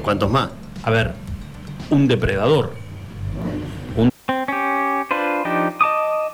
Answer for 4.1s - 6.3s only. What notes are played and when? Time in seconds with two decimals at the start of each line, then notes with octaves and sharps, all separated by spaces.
4.29 C4
4.48 C#4 G4
5.11 D4 F4 B4 C5
5.45 F3 D4 D#4 G4
5.81 D#5 A5 D6 D#6